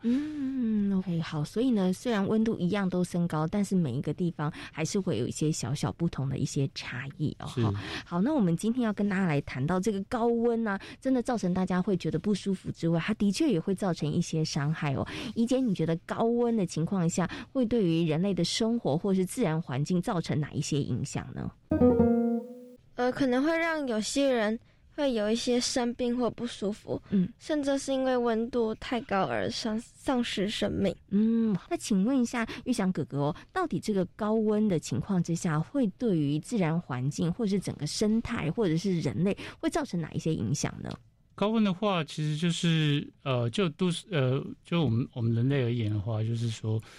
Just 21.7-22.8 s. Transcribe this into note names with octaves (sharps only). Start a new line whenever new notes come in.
D#4
B3
A#4
A#3